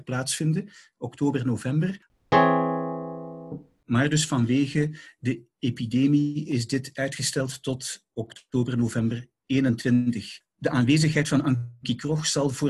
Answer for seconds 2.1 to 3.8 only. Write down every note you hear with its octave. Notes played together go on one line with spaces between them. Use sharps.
E3 C4 G#4 C#5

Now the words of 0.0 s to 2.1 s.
plaatsvinden, oktober, november,